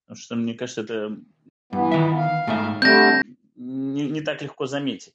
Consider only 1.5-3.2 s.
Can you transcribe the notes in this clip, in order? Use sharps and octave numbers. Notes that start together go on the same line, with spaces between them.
G2 E3 B3
D#3 E5
F5
G#2 A3 E5
D3 G3 A3 C4 D4 G6 A#6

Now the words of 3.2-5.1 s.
не, не так легко заметить.